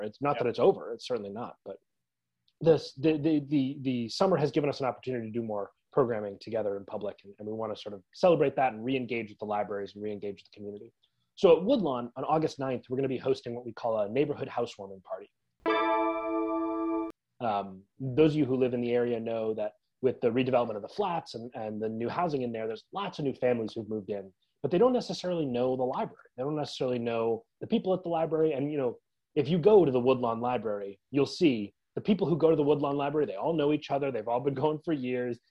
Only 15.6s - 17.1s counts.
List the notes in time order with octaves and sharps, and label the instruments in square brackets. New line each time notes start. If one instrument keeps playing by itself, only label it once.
[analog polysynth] E4 A4 D6